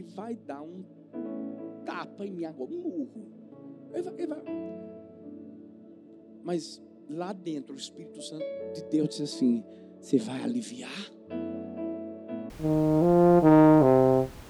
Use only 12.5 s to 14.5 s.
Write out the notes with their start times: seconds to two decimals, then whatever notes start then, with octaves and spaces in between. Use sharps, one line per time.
12.61 D#3
13.02 F3
13.43 D#3
13.82 C3